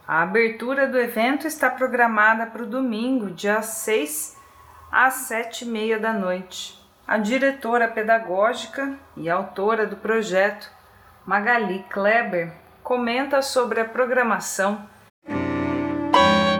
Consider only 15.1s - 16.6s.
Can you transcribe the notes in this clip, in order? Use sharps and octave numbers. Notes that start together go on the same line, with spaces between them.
F#2 C3 D4 E4
F2 G#2 C#5 G5 B5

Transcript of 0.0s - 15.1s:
A abertura do evento está programada para o domingo, dia 6 às 7 e meia da noite. A diretora pedagógica e autora do projeto, Magali Kleber, comenta sobre a programação